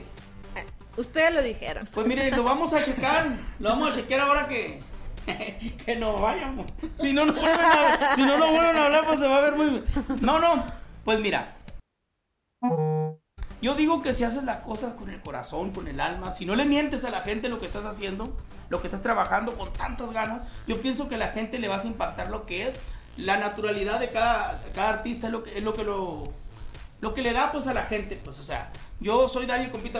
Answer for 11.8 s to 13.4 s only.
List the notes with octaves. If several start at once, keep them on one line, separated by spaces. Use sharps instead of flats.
B3
E3
D#3